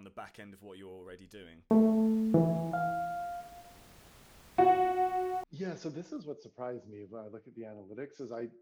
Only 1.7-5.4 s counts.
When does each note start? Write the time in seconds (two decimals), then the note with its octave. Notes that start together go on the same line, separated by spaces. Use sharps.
1.71 A3
2.34 E3
2.73 F5
4.58 F#4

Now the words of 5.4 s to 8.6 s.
Yeah, so this is what surprised me when I look at the analytics is I